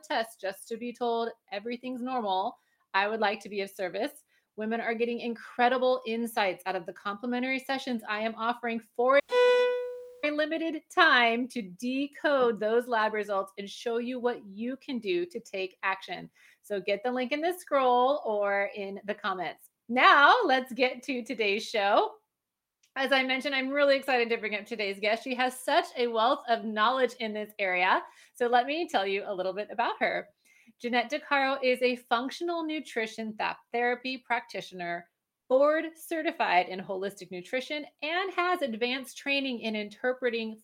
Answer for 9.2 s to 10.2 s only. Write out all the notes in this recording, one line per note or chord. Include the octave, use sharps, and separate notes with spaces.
B4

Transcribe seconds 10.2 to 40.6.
a limited time to decode those lab results and show you what you can do to take action. So get the link in the scroll or in the comments. Now, let's get to today's show. As I mentioned, I'm really excited to bring up today's guest. She has such a wealth of knowledge in this area. So let me tell you a little bit about her. Jeanette De Caro is a functional nutrition therapy practitioner board certified in holistic nutrition, and has advanced training in interpreting